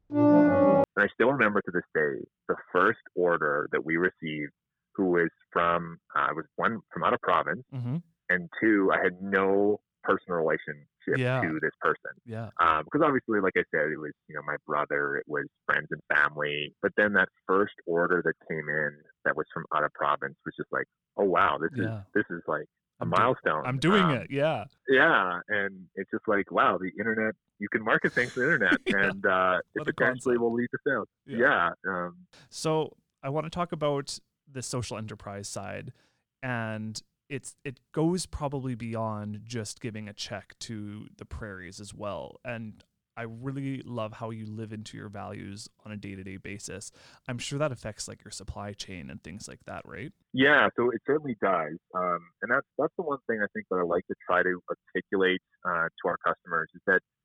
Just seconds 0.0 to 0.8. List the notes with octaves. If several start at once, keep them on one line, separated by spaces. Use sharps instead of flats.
A#2 D4
F3 A3
G2 C#4
E3 G3